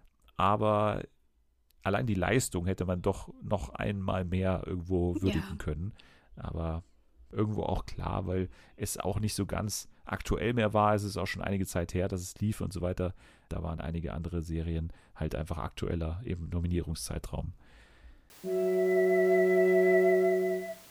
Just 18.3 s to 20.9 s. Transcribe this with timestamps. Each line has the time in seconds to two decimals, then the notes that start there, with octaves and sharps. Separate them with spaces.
18.45 F#3 E5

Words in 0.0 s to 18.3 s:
aber allein die Leistung hätte man doch noch einmal mehr irgendwo würdigen ja. können. Aber irgendwo auch klar, weil es auch nicht so ganz aktuell mehr war. Es ist auch schon einige Zeit her, dass es lief und so weiter. Da waren einige andere Serien halt einfach aktueller im Nominierungszeitraum.